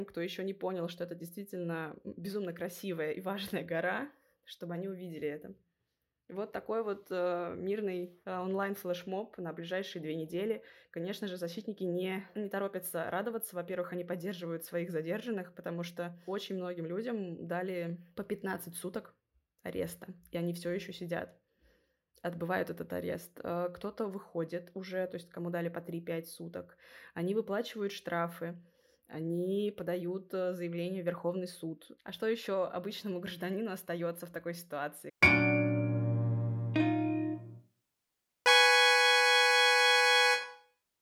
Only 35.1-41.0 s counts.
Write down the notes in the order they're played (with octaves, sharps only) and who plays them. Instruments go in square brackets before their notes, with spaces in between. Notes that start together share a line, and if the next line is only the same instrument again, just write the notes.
[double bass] A#2 [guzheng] F#3 C#4 D4 [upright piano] C#7 D7
[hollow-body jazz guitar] D#4 F4
[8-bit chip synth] B4 G#5 C#6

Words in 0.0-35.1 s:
кто еще не понял, что это действительно безумно красивая и важная гора, чтобы они увидели это. Вот такой вот э, мирный э, онлайн-флешмоб на ближайшие две недели. Конечно же, защитники не, не торопятся радоваться. Во-первых, они поддерживают своих задержанных, потому что очень многим людям дали по 15 суток ареста, и они все еще сидят отбывают этот арест. Э, кто-то выходит уже, то есть кому дали по 3-5 суток. Они выплачивают штрафы, они подают э, заявление в Верховный суд. А что еще обычному гражданину остается в такой ситуации,